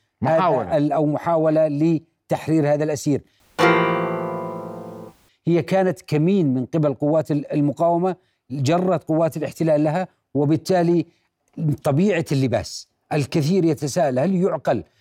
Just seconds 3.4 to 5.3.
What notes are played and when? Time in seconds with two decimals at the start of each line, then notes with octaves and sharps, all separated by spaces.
3.59 A2 E3 F3 A#3 G4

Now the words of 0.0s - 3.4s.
محاولة. أو محاولة لتحرير هذا الأسير.